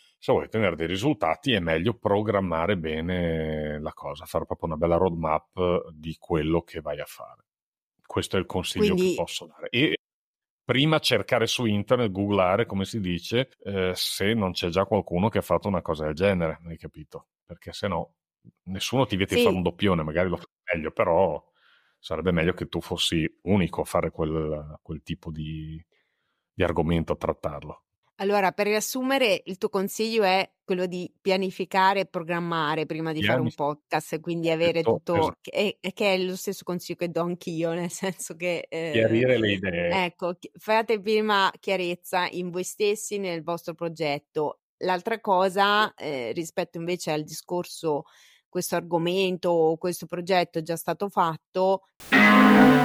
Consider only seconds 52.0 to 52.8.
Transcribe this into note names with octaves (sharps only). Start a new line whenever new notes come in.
F2 G#2 D3 B3 C4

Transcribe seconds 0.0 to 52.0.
Se vuoi ottenere dei risultati è meglio programmare bene la cosa, fare proprio una bella roadmap di quello che vai a fare. Questo è il consiglio Quindi, che posso dare. E prima cercare su internet, googlare, come si dice, eh, se non c'è già qualcuno che ha fatto una cosa del genere, hai capito? Perché se no nessuno ti vieta sì. di fare un doppione, magari lo fai meglio, però sarebbe meglio che tu fossi unico a fare quel, quel tipo di, di argomento, a trattarlo. Allora, per riassumere, il tuo consiglio è quello di pianificare e programmare prima di Pianific- fare un podcast, quindi avere esatto, tutto, esatto. che, è, che, è, lo stesso consiglio che do anch'io, nel senso che... Eh, Chiarire le idee. Ecco, fate prima chiarezza in voi stessi, nel vostro progetto. L'altra cosa, eh, rispetto invece al discorso, questo argomento o questo progetto è già stato fatto,